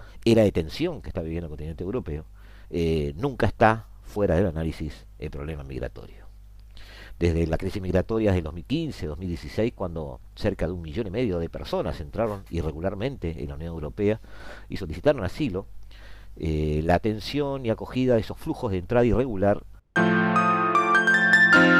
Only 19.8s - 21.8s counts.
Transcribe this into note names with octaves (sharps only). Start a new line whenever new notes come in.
A2 F3 A3 G6
D#6
D6
G6
G6
A6
A6
F3 C4 D#4 F6